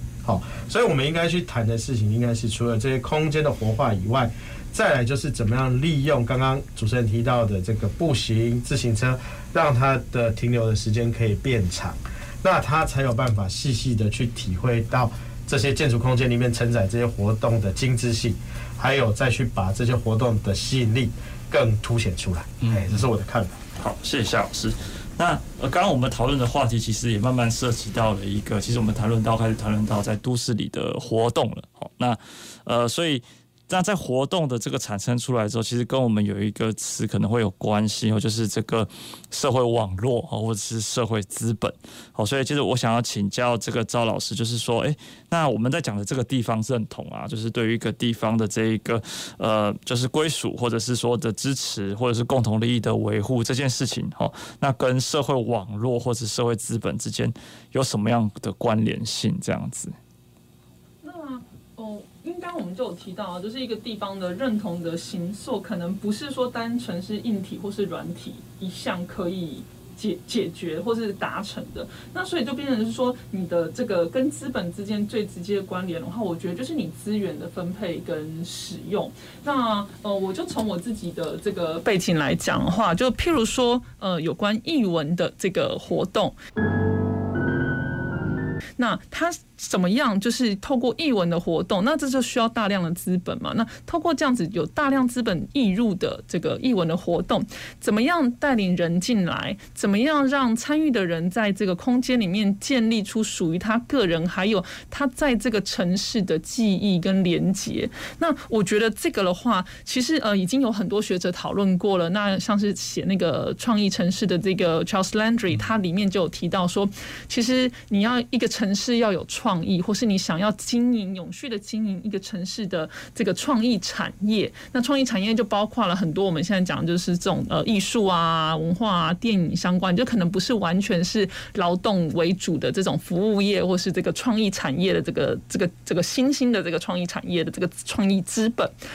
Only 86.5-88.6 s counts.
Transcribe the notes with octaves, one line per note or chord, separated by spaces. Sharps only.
G1 G2 E3 A3 G#6
F1 D#2 D3 F3 F#6
G6
F#6
G#1 G#2 D#3 F#3 F6
A6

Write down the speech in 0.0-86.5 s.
好，所以我们应该去谈的事情，应该是除了这些空间的活化以外，再来就是怎么样利用刚刚主持人提到的这个步行、自行车，让它的停留的时间可以变长，那它才有办法细细的去体会到。这些建筑空间里面承载这些活动的精致性，还有再去把这些活动的吸引力更凸显出来。哎，这是我的看法。好，谢谢夏老师。那，刚刚我们讨论的话题其实也慢慢涉及到了一个，其实我们谈论到开始谈论到在都市里的活动了。好，那呃，所以。那在活动的这个产生出来之后，其实跟我们有一个词可能会有关系哦，就是这个社会网络啊，或者是社会资本。好，所以其实我想要请教这个赵老师，就是说，诶，那我们在讲的这个地方认同啊，就是对于一个地方的这一个呃，就是归属，或者是说的支持，或者是共同利益的维护这件事情，哈，那跟社会网络或者社会资本之间有什么样的关联性？这样子。应该我们就有提到啊，就是一个地方的认同的形塑，可能不是说单纯是硬体或是软体一项可以解解决或是达成的。那所以就变成是说，你的这个跟资本之间最直接的关联的话，我觉得就是你资源的分配跟使用。那呃，我就从我自己的这个背景来讲的话，就譬如说呃，有关译文的这个活动，